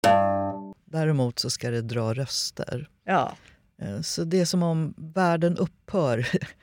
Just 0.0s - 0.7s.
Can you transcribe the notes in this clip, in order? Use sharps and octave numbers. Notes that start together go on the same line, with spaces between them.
G2